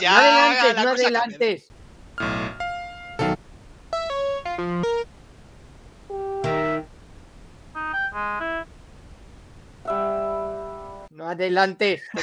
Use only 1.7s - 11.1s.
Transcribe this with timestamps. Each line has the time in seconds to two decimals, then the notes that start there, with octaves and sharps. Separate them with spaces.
2.18 B1 A2 F6
2.60 F5
3.19 B2 D#3 F#3 A4 F5
3.93 E5
4.10 C#5
4.45 F4
4.58 F3
4.83 A#4
6.10 G4
6.44 D#3 E5
7.75 D#4
7.93 G5
8.13 G#3
8.40 E4
9.85 G3 E5 F#5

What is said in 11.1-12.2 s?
no adelantes, que